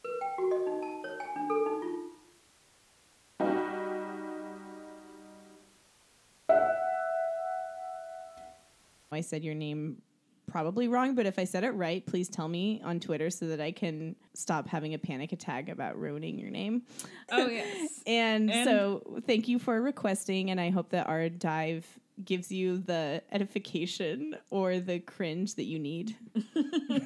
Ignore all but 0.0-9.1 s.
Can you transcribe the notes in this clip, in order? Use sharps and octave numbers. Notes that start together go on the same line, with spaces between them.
B4
G5
F#4
D#5
D#4
A5
C#5
G#5
D4
A4
D#4
F4
G3 D#4 F#4
E5 F#5